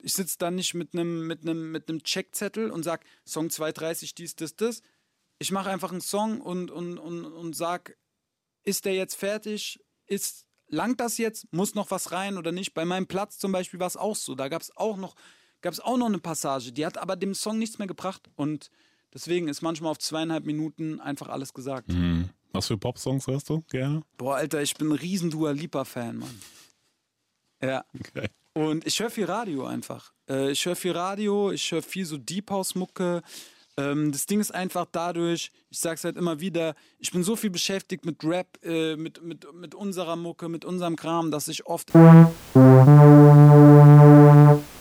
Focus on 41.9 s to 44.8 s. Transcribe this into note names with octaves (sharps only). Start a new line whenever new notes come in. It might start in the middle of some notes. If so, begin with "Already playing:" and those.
E3
C3
D3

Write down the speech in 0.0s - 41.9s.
Ich sitze da nicht mit einem mit einem mit einem Checkzettel und sag Song 230 dies das das. Ich mache einfach einen Song und und und und sag ist der jetzt fertig? Ist langt das jetzt? Muss noch was rein oder nicht? Bei meinem Platz zum Beispiel war es auch so. Da gab es auch noch gab es auch noch eine Passage, die hat aber dem Song nichts mehr gebracht und deswegen ist manchmal auf zweieinhalb Minuten einfach alles gesagt. Was für Pop-Songs hörst du gerne? Boah, Alter, ich bin ein riesen Dua Lipa Fan, Mann. Ja. Okay. Und ich höre viel Radio einfach. Äh, ich höre viel Radio, ich höre viel so Deep House Mucke. Ähm, das Ding ist einfach dadurch, ich sag's halt immer wieder, ich bin so viel beschäftigt mit Rap, äh, mit, mit, mit unserer Mucke, mit unserem Kram, dass ich oft